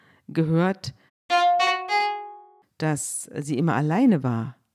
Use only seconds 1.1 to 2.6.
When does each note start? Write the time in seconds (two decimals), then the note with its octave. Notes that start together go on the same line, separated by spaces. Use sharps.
1.30 F4
1.59 F#4
1.89 G#4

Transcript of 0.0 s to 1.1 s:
gehört,